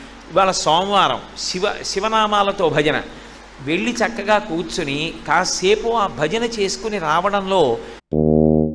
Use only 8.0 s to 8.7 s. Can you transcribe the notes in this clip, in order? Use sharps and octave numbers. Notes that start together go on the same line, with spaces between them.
D#2